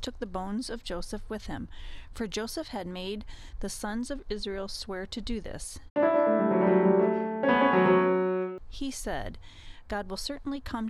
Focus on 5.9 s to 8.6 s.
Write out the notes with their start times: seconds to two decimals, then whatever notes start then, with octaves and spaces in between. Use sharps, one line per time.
5.96 D4
6.02 E4
6.14 D4
6.26 A3
6.39 G3
6.51 F#3
6.61 G3
6.67 F#3
6.84 G3
6.99 A3
7.43 C#4
7.49 B3
7.61 C#4
7.73 F#3
7.86 F#3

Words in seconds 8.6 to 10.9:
He said, God will certainly come